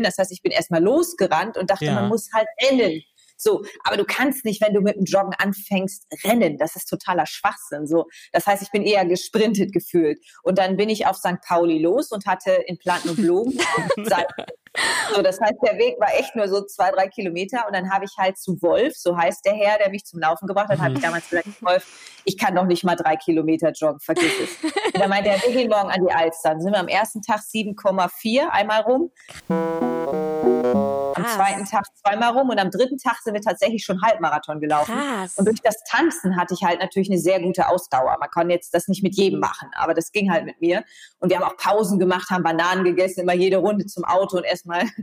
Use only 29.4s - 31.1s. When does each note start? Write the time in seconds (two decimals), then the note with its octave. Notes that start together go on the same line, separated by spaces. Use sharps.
29.50 E3 F#3
29.80 E3 B3 F#4
30.06 C#3
30.12 D#3 F#3
30.43 B3 F#4
30.63 B2
30.74 G#2 C#3